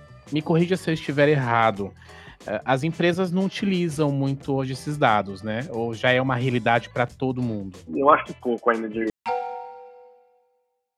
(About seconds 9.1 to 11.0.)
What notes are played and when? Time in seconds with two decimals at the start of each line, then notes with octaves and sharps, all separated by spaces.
9.26 B4 F#5 G5 A#5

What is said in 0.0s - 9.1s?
me corrija se eu estiver errado. É, as empresas não utilizam muito hoje esses dados, né? Ou já é uma realidade para todo mundo? Eu acho que pouco ainda, Diego.